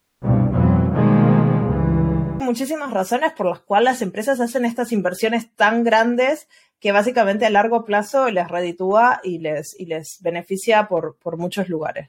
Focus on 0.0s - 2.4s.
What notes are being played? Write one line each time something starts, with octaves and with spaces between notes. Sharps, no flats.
C2 G2 B2 G3
G#1 F2 B2 E3 F#3
B2 D#3 F3 G3 G#3 A#3
C#2 G2 E3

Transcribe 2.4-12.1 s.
muchísimas razones por las cuales las empresas hacen estas inversiones tan grandes que básicamente a largo plazo les reditúa y les, y les beneficia por, por muchos lugares,